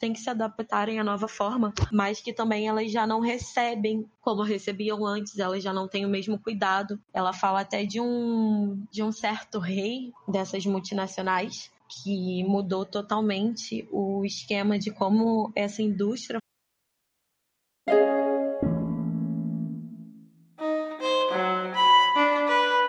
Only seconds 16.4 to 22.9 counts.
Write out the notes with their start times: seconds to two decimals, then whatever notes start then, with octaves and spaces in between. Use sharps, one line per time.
17.88 C#4 G#4 D#5 F5
18.62 E3 A3 A#3 C#4
20.59 D#4
21.01 C5
21.31 F#3
21.75 B5
22.16 D4
22.47 B4